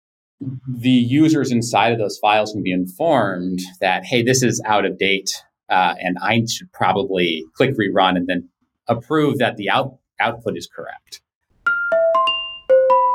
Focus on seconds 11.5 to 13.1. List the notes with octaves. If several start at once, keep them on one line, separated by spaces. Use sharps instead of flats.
F6
E5
C6
F7
C5
B5